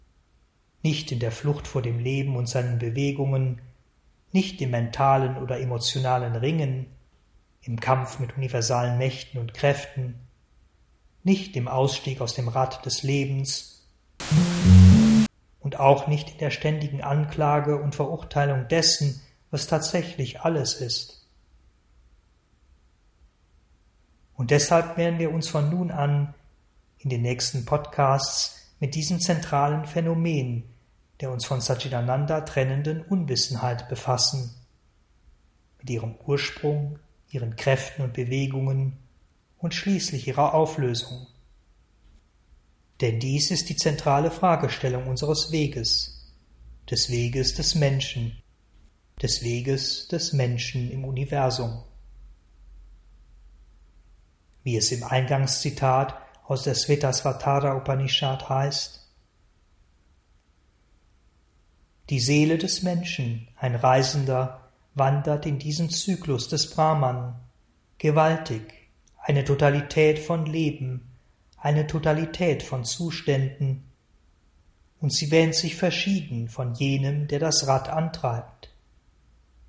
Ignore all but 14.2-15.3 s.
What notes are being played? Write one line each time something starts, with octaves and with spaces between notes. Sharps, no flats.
D#3
F3
F#2 F#3
C#3 A3